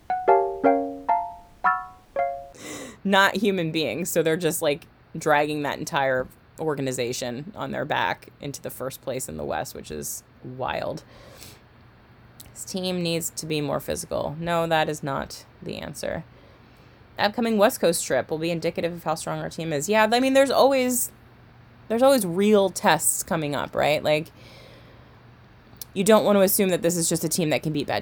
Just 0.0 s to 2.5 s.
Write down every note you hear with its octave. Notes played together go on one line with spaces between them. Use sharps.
F#5
G4 A#4 C#5 F5 G#5 A5
C#4 A#4 C#5 F5 G5
F5 A5 A#5
F#5 B5 C#6 E6 F6 A6
C#5 F5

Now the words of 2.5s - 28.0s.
not human beings, so they're just like dragging that entire organization on their back into the first place in the West, which is wild. His team needs to be more physical. No, that is not the answer. Upcoming West Coast trip will be indicative of how strong our team is. Yeah, I mean, there's always there's always real tests coming up, right? Like you don't want to assume that this is just a team that can beat bad